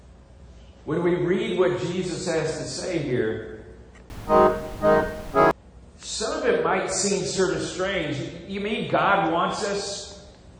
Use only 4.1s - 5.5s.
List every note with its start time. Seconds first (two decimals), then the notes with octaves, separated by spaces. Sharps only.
4.28 F#2 D#3 G#3 D#4
4.82 F#2 D#3 G#3 D#4
5.34 D#3 F#3 C#4 E4 G#4